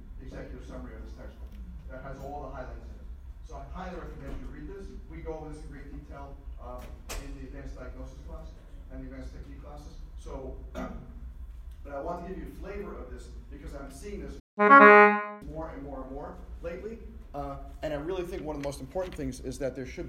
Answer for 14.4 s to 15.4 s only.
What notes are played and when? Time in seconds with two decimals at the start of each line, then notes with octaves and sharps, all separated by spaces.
14.59 G#3
14.69 C#4
14.80 G#3